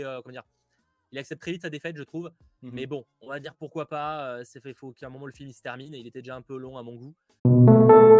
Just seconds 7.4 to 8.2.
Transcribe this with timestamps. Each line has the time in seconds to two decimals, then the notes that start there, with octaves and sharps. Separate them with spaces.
7.45 B2
7.68 A3
7.89 A4